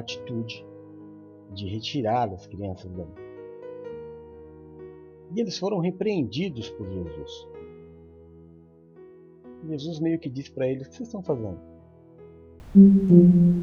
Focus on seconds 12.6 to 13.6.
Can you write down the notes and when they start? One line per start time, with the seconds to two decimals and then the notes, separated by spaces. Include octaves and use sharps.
12.75 G3
13.10 F3